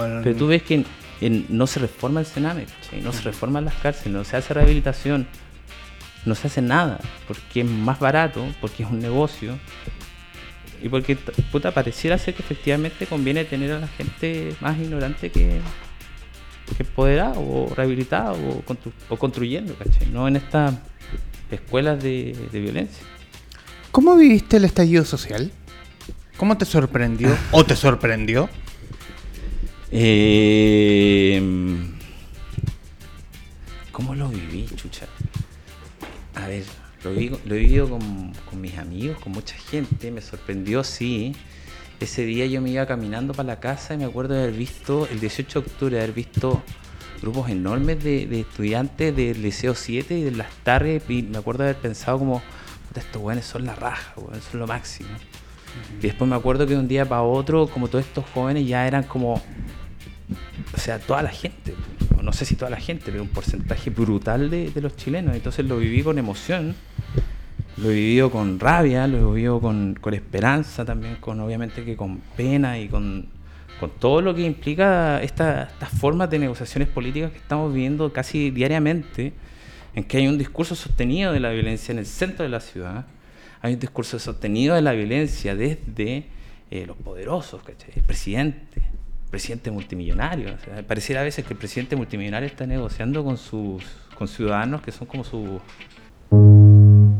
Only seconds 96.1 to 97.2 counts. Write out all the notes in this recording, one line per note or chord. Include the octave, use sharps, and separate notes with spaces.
G#2